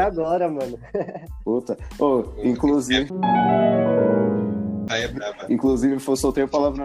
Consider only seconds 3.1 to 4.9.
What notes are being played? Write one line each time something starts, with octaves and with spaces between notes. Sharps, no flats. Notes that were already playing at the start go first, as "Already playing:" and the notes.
Already playing: F#3
A#2 G#5
F#5
A#2 E5
D#5
E3 C#5
B4
G#2 A#4
G#4
F#2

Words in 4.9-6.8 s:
É inclusive, eu soltei o palavrão